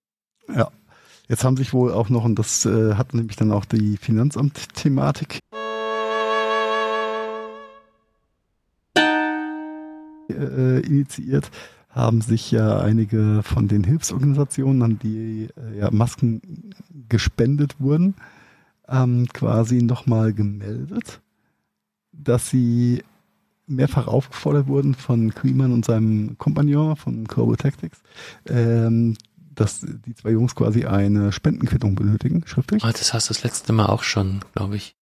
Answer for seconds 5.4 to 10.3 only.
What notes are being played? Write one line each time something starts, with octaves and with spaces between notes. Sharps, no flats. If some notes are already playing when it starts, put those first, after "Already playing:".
A3 C#5
D#4 F#5 G5 A5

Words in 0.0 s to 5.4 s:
Ja. Jetzt haben sich wohl auch noch, und das äh, hat nämlich dann auch die Finanzamt-Thematik